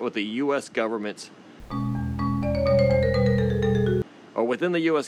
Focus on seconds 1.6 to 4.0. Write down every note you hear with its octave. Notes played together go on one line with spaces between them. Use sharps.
B2 G#3 C#4
E2
B2 G#3 C#4
E2 D5
C#5
B2 G3 C#5
C5
E2 C5
A#4
B2 G3 B4
A#4
E2 A4
G#4
B2 G3 A4
G#4
F#4